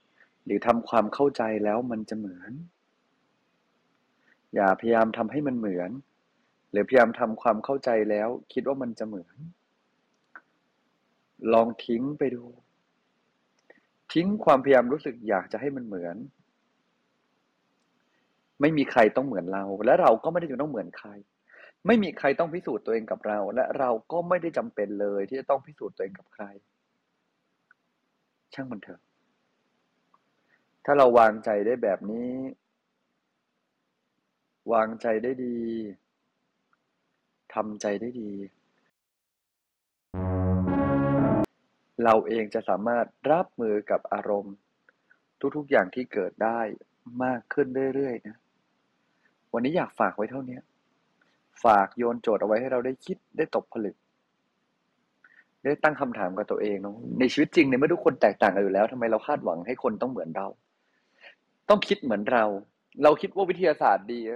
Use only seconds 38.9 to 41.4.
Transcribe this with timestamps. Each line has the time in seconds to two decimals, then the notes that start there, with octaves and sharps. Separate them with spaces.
40.14 F#2
40.67 C#2 C#4
41.18 A#1 G#2 A3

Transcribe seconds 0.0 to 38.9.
หรือทำความเข้าใจแล้วมันจะเหมือนอย่าพยายามทำให้มันเหมือนหรือพยายามทำความเข้าใจแล้ว คิดว่ามันจะเหมือนลองทิ้งไปดูทิ้งความพยายามรู้สึกอยากจะให้มันเหมือนไม่มีใครต้องเหมือนเรา และเราก็ไม่ได้จะต้องเหมือนใครไม่มีใครต้องพิสูจน์ตัวเองกับเรา และเราก็ไม่ได้จำเป็นเลย ที่จะต้องพิสูจน์ตัวเองกับใครช่างมันเถอะถ้าเราวางใจได้แบบนี้วางใจได้ดีทำใจได้ดี